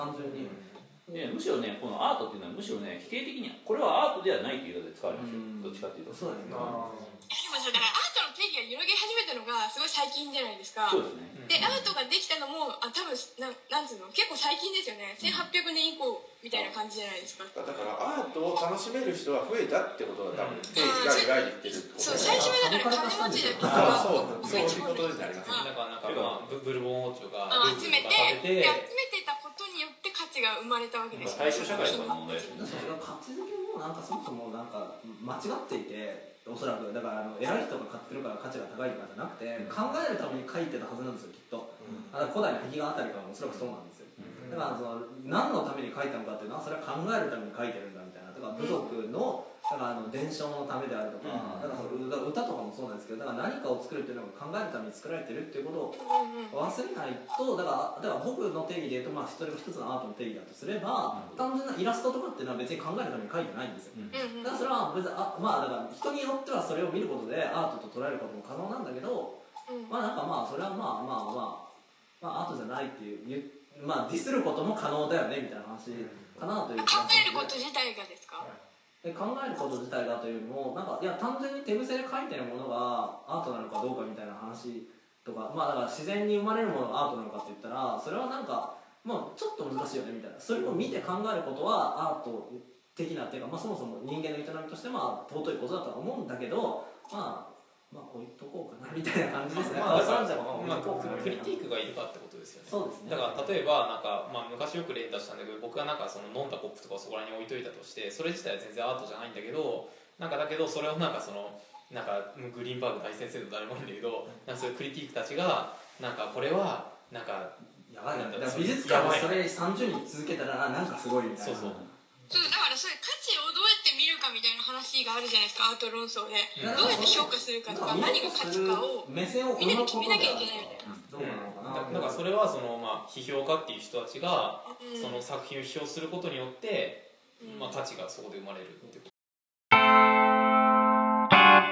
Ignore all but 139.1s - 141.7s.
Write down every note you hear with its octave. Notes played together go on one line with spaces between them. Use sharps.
A3 C4 A4
G3 D4 F4 F#4 G#4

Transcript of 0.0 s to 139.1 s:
単純に、ね、むしろねこのアートっていうのはむしろね否定的にこれはアートではないという言い方で使われますよ、うん。どっちかっていうと。そうですね。でもさだからアートの定義が揺らぎ始めたのがすごい最近じゃないですか。そうですね。でアートができたのもあ多分なんなんつうの結構最近ですよね。1800年以降みたいな感じじゃないですか。だからアートを楽しめる人が増えたってことが多分定義が揺らいでいってるってことそう最初はだから金持ちだけあそうそういうことになりますね。なん。かなんかまあブブルボン王朝が集めて集めて値が生まれたわけですよ大衆社会とかの問題ですよね。価値づけもなんかそもそもなんか間違っていておそらく。だからあの偉い人が買ってるから価値が高いとかじゃなくて、考えるために書いてたはずなんですよきっと、だから古代の壁画あたりからもおそらくそうなんですよ、だからその何のために書いたのかっていうのはそれは考えるために書いてるんだみたいなだから部族のだからあの伝承のためであるとか,、だから歌歌とかもそうなんですけどだから何かを作るっていうのが考えるために作られてるっていうことを忘れないとだからだから僕の定義で言うとまあそれが一つのアートの定義だとすれば、単純なイラストとかっていうのは別に考えるために書いてないんですよ、だからそれは別にあまあだから人によってはそれを見ることでアートと捉えることも可能なんだけどうん。まあなんかまあそれはまあまあまあまあアートじゃないっていうまあディスることも可能だよねみたいな話。かなという考気がする。えること自体がですか？で考えること自体がというよりもなんかいや単純に手癖で書いてるものがアートなのかどうかみたいな話とかまあだから自然に生まれるものがアートなのかって言ったらそれはなんかまあちょっと難しいよねみたいなそれを見て考えることはアート的なっていうか、まあ、そもそも人間の営みとしてまあ尊いことだとは思うんだけどまあまあ置いとこうかなみたいな感じですね。まあ、だからそうなんじゃまあ置いまあとこうかなクリティークがいるかってことですよね。そうですね。だから例えばなんか、まあ、昔よく例に出したんだけど僕がなんかその飲んだコップとかをそこらに置いといたとしてそれ自体は全然アートじゃないんだけどなんかだけどそれをなんかそのなんかグリーンバーグ大先生と誰もいるんだけどなんかそういうクリティークたちがなんかこれはなんかやばいな。美術館でそれ30人続けたらなんかすごいみたいな。そうそうそうだからそういう価値をどうやって見るかみたいな話があるじゃないですかアート論争で。うん。どうやって評価するかとか何が価値かを目線をみんなで決めなきゃいけないみたいな。どうなのかな、だだからそれはその、まあ、批評家っていう人たちがうん。その作品を批評することによって、うん。まあ、価値がそこで生まれるってこと。